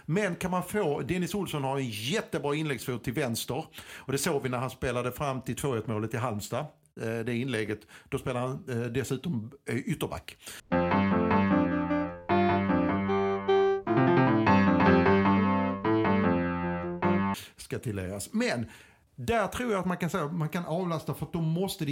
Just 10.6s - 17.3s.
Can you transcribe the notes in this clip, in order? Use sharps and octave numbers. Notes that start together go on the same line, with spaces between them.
F2 C4
G2
F2 A3
G2
F2 D4
D4
D4
G2 F4
G2
F2 D4
G2
G4
G4
A2 F4
C3
F3
C3
A2 D4
G2 C4
F2 D4
G2
F2 G4
G2 G4
G2 D4
A3
C4
A2 A3
G2
F2
F3
F3
G2 F3